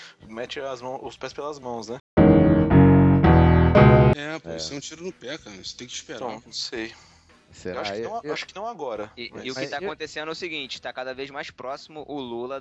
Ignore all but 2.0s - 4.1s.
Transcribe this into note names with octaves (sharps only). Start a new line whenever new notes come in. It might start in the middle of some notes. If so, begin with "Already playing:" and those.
F#1 E2 D#3 G#3 C#4
F#1 F#2 C#3
E1 E2 B2
C#2 B2 G#3